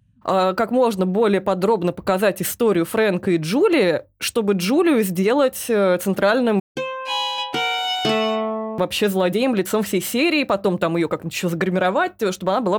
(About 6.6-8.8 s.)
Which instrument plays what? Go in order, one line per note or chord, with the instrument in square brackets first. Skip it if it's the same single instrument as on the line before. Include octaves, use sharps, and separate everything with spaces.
[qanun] C5
[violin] G#5 B5
[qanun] A#4 [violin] F#5
[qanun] A3 E5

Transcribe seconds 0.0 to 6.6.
э, как можно более подробно показать историю Фрэнка и Джулии, чтобы Джулию сделать э, центральным